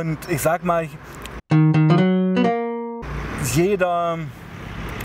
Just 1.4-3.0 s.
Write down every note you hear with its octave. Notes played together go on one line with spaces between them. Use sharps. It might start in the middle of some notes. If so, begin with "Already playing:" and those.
D#3
D#3
F3
F#3
B3
A#3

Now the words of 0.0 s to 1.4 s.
Und ich sag mal,